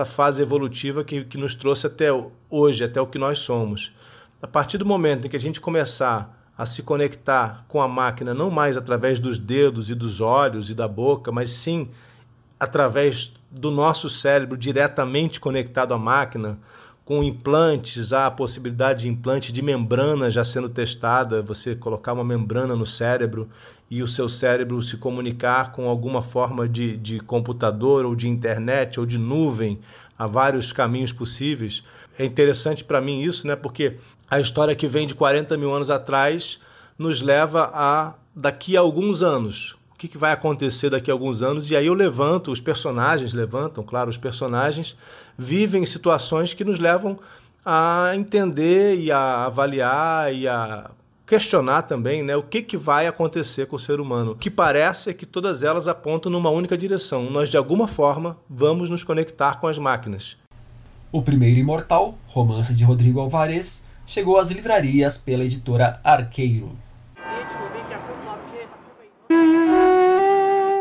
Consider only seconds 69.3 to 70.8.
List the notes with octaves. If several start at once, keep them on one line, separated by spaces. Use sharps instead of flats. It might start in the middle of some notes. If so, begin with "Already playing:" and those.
Already playing: E4
F#4
G4